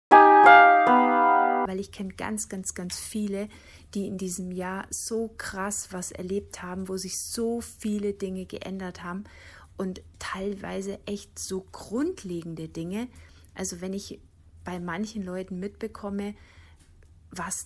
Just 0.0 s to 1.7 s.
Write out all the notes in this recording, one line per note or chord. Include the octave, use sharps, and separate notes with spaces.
D#4 G4 G#5
G4 F5
B3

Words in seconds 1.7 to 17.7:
weil ich kenne ganz, ganz, ganz viele, die in diesem Jahr so krass was erlebt haben, wo sich so viele Dinge geändert haben und teilweise echt so grundlegende Dinge. Also wenn ich bei manchen Leuten mitbekomme, was